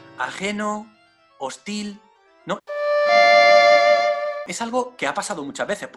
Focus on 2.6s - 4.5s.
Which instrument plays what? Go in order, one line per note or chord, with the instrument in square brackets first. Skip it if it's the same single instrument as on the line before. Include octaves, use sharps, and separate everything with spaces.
[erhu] D5
[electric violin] F5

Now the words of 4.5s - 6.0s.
Es algo que ha pasado muchas veces.